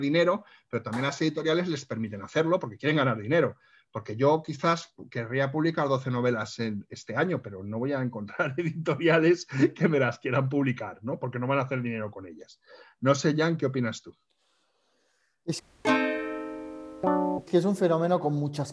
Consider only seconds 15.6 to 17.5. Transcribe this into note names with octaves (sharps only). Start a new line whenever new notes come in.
C4 D#4 A4
F#3 D4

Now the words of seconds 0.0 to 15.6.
dinero, pero también las editoriales les permiten hacerlo porque quieren ganar dinero. Porque yo quizás querría publicar 12 novelas en este año, pero no voy a encontrar editoriales que me las quieran publicar, ¿no? Porque no van a hacer dinero con ellas. No sé, Jan, ¿qué opinas tú? Es